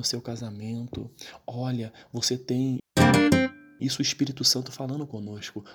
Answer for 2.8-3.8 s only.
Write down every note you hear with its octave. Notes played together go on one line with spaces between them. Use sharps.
D2 C3 G3 A#3 C4
A#3 D4
C4